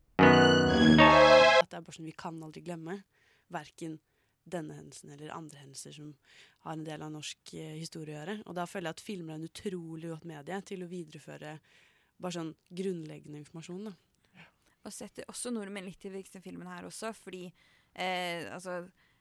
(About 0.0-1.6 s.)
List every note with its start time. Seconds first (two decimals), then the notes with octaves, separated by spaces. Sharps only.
0.19 F#2 D#3 B3 F#6
0.63 D#2 G#6
0.98 D#4 C5 C#5 E5 G#5 A5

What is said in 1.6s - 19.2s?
At det er bare sånn vi kan aldri glemme. Verken denne hendelsen eller andre hendelser som har en del av norsk eh, historie å gjøre. Og da føler jeg at filmer er en utrolig godt medie til å videreføre bare sånn grunnleggende informasjon. da. Og setter også nordmenn litt i denne filmen her også, fordi eh, altså